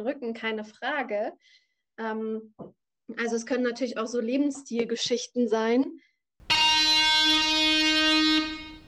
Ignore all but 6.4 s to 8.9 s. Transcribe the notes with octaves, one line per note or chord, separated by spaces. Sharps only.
D#4 A#5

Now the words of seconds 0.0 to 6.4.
Rücken, keine Frage. Ähm, also es können natürlich auch so Lebensstilgeschichten sein,